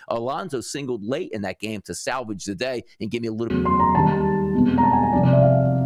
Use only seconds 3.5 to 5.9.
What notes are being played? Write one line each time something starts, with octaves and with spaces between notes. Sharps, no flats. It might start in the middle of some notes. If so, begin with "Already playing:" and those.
Already playing: E2 C#3 F#3 A3
C6
A#5
D#2 D#3 G3 A5
E2 B2 G#3 C4
A#5
A5
G#5
G#5
C2 C3 F3 D5
D5
E5
F5